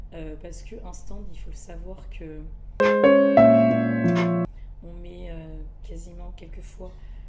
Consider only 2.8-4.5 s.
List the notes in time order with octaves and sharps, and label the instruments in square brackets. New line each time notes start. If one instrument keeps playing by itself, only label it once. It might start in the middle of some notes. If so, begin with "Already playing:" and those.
Already playing: [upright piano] G#3 [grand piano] C5
[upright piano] C#4 [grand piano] C#5
[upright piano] A#2 [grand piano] E5
[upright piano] A#2
F3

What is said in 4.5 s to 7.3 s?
on met euh, quasiment quelquefois